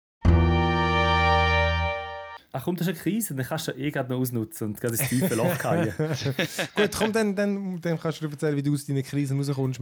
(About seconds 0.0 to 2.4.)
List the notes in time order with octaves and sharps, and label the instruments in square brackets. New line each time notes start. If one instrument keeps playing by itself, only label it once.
[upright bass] E2 F4 [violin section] A#4 D5 G5